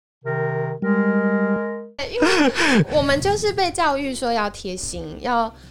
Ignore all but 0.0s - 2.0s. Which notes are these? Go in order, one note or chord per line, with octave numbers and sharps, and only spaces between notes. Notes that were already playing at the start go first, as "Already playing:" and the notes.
C3 D#3 A#4
G3 G#3 A#4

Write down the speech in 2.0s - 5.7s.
因为我们就是被教育说要贴心，要